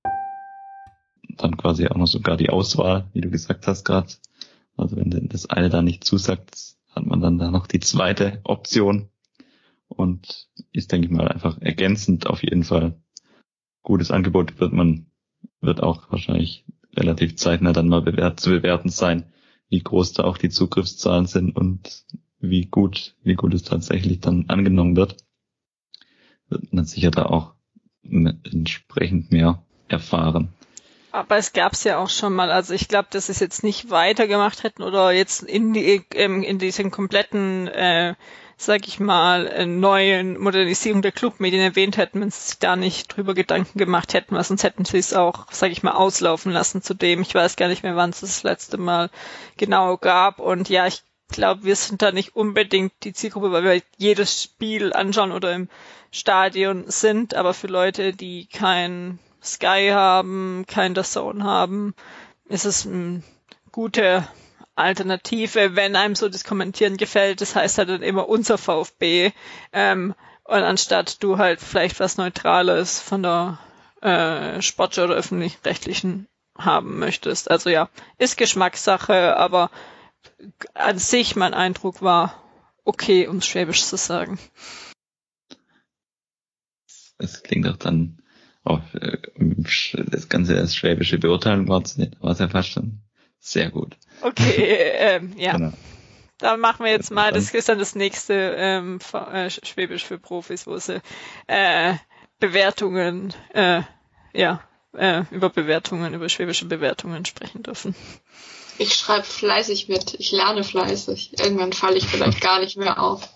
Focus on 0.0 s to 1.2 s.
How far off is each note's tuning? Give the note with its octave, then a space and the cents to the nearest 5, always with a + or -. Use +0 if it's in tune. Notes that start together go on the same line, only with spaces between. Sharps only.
G5 +0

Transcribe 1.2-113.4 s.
Dann quasi auch noch sogar die Auswahl, wie du gesagt hast gerade, also wenn das eine da nicht zusagt, hat man dann da noch die zweite Option. und ist, denke ich mal, einfach ergänzend auf jeden Fall. Gutes Angebot wird man, wird auch wahrscheinlich relativ zeitnah dann mal bewährt, zu bewerten sein, wie groß da auch die Zugriffszahlen sind und wie gut, wie gut es tatsächlich dann angenommen wird. Wird man sicher da auch entsprechend mehr erfahren. Aber es gab's ja auch schon mal. Also ich glaube, dass sie es jetzt nicht weitergemacht hätten oder jetzt in die ähm, in diesen kompletten, äh, sag ich mal, äh, neuen Modernisierung der Clubmedien erwähnt hätten, wenn sie sich da nicht drüber Gedanken gemacht hätten, weil sonst hätten sie es auch, sag ich mal, auslaufen lassen zu dem. Ich weiß gar nicht mehr, wann es das letzte Mal genau gab. Und ja, ich glaube, wir sind da nicht unbedingt die Zielgruppe, weil wir jedes Spiel anschauen oder im Stadion sind, aber für Leute, die kein Sky haben, kein Zone haben, ist es eine gute Alternative, wenn einem so das Kommentieren gefällt. Das heißt halt dann immer unser VfB. Ähm, und anstatt du halt vielleicht was Neutrales von der äh, Sportschau oder öffentlich-rechtlichen haben möchtest. Also ja, ist Geschmackssache, aber an sich mein Eindruck war okay, um Schwäbisch zu sagen. Es klingt auch dann auf äh, das ganze als schwäbische Beurteilung war es nicht, war es ja fast schon sehr gut. Okay, ähm, ja. Genau. Dann machen wir jetzt mal, das ist dann das nächste ähm, äh, Schwäbisch für Profis, wo sie äh, Bewertungen, äh, ja, äh, über Bewertungen, über schwäbische Bewertungen sprechen dürfen. Ich schreibe fleißig mit, ich lerne fleißig. Irgendwann falle ich vielleicht gar nicht mehr auf.